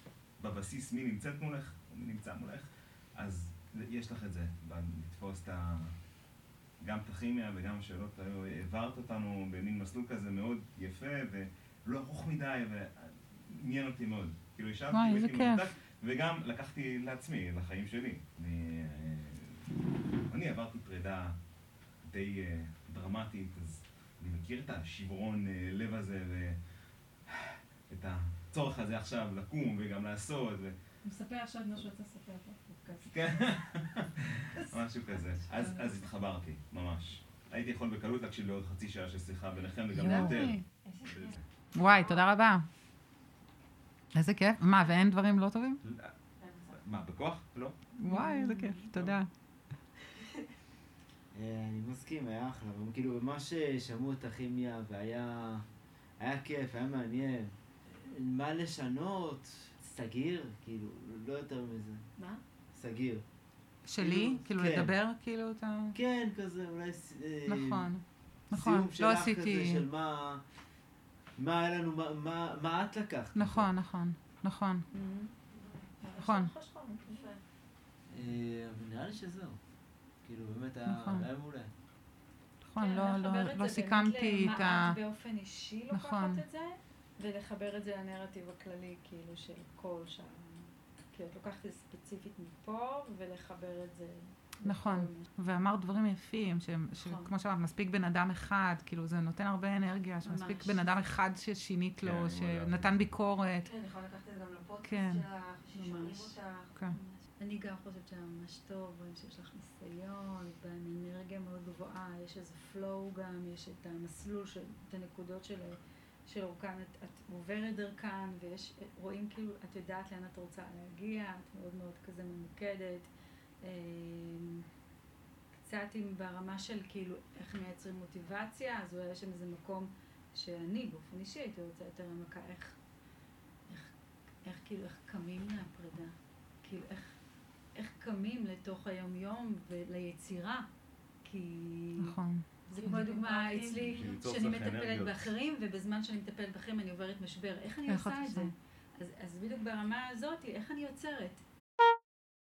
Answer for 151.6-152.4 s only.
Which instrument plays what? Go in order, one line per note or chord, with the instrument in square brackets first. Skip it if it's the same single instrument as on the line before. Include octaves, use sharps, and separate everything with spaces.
[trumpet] A#4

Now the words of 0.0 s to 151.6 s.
ובבסיס מי נמצאת מולך, או מי נמצא מולך, אז יש לך את זה, לתפוס את ה... גם את הכימיה וגם השאלות, האלו. העברת אותנו במין מסלול כזה מאוד יפה, ולא ארוך מדי, ועניין אותי מאוד. כאילו ישבתי, וואי, איזה כיף. וגם לקחתי לעצמי, לחיים שלי. אני, אה, אני עברתי פרידה די אה, דרמטית, אז אני מכיר את השברון אה, לב הזה, ואת הצורך הזה עכשיו לקום וגם לעשות, ו... מספר עכשיו מה שהוא רוצה לספר פה. כן, משהו כזה. אז, אז התחברתי, ממש. הייתי יכול בקלות להקשיב לעוד חצי שעה של שיחה ביניכם וגם. יותר. וואי, תודה רבה. איזה כיף. מה, ואין דברים לא טובים? מה, בכוח? לא? וואי, איזה כיף, תודה. אה, אני מסכים, היה אחלה, אבל כאילו ממש שמעו את הכימיה והיה היה כיף, היה מעניין. מה לשנות? סגיר, כאילו, לא יותר מזה. מה? סגיר. שלי? כאילו, כאילו כן. לדבר, כאילו, אתה... כן, כזה, אולי... אה, נכון. נכון, סיום לא שלך כזה עשיתי... של מה... מה היה לנו, מה- מה- מה את לקחת? נכון, נכון, נכון. נכון. אה, נראה לי שזהו. כאילו, באמת היה נכון. היה מעולה. נכון, כן, לא, לחבר לא, את לא זה באמת סיכמתי את למה ה... את באופן אישי לוקחת נכון. את זה, ולחבר את זה לנרטיב הכללי, כאילו, של כל שם. כאילו, את לוקחת את זה ספציפית מפה, ולחבר את זה... נכון. ואמרת דברים יפים, שהם- נכון. שכמו שאמרת, מספיק בן אדם אחד, כאילו זה נותן הרבה אנרגיה, שמספיק. בן אדם אחד ששינית כן, לו, אני מאוד שנתן ביקורת. כן, יכולה לקחת את זה גם לפודקאסט כן. שלך, ששומעים. אותך. אני גם חושבת שהיה ממש טוב, רואים שיש לך ניסיון, ועם אנרגיה מאוד גבוהה, יש איזה flow גם, יש את המסלול, של, את הנקודות של, של אורכן, את, את עוברת דרכן, ויש, רואים כאילו, את יודעת לאן את רוצה להגיע, את מאוד מאוד כזה ממוקדת. אמ, קצת עם ברמה של כאילו איך מייצרים מוטיבציה, אז אולי יש שם איזה מקום שאני באופן אישי הייתי רוצה יותר עמקה, איך, איך, איך כאילו, איך קמים מהפרידה, כאילו איך, איך קמים לתוך היום-יום וליצירה, כי נכון. זה כמו דוגמה אצלי, שאני מטפלת. באחרים, ובזמן שאני מטפלת באחרים אני עוברת משבר. איך אני עושה את זה? אז, אז בדיוק ברמה הזאת, איך אני יוצרת?